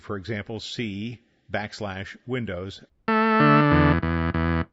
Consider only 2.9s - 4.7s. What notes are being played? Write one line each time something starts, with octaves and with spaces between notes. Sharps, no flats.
A3
D3
E2
E2
E2